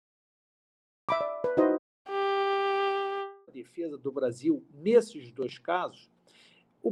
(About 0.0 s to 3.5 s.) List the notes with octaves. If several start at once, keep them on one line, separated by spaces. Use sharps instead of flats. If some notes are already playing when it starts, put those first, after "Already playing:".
E5 B5 D6
D5
B4
D#4 E4 F#4 B4 C5 D#5
G4